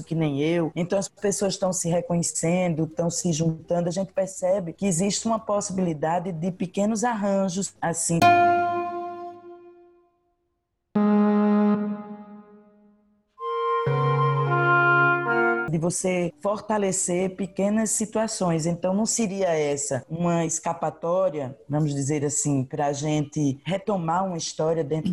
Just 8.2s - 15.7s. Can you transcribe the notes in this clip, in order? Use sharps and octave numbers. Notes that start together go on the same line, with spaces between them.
F4
G#3
A#4 C6
C#3 B3
F4
A#3 F4 F#5 F6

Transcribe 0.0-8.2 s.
que nem eu". Então as pessoas estão se reconhecendo, estão se juntando, a gente percebe que existe uma possibilidade de pequenos arranjos assim